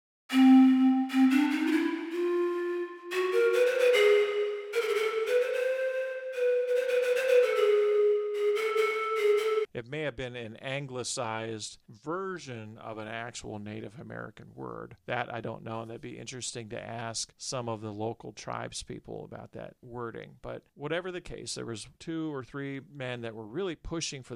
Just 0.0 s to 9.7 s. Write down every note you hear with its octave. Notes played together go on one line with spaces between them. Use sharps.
C4
C4
D4
D#4
F4
E4
F4
F#4
A#4
B4
C5
B4
G#4
A#4
A4
G#4
A4
B4
C5
C5
B4
B4
C5
B4
B4
C5
B4
A4
G#4
G#4
A4
A4
G#4
A4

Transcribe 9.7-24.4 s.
It may have been an anglicized version of an actual Native American word. That I don't know, and that'd be interesting to ask some of the local tribes people about that wording. But whatever the case, there was two or three men that were really pushing for